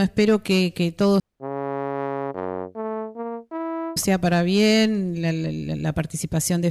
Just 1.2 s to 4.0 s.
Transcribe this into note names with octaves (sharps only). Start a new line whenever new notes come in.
C#3
F#2
A3
A#3
E4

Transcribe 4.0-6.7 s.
sea para bien, la, la- la participación de